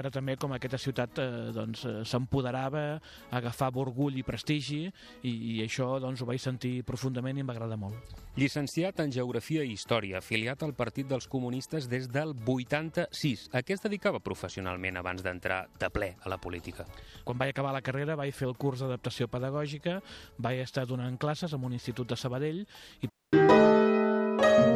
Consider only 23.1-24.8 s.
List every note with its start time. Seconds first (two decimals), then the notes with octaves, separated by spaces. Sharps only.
23.33 D#3 G4
23.49 A3 A4 B4 D#5
24.39 C#5 D#5
24.58 C3 A#3